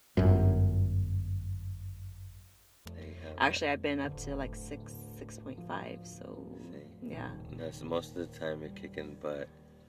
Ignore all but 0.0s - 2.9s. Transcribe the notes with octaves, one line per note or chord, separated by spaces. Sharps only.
G1 F#2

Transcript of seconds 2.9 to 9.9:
There you have actually, I've been up to like six, six point five. So yeah, that. That's most of the time you're kicking butt,